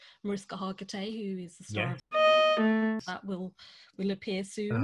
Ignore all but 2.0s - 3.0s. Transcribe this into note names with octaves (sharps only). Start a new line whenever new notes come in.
D#5
A3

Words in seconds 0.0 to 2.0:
Mariska Hargitay, who is the star Yes.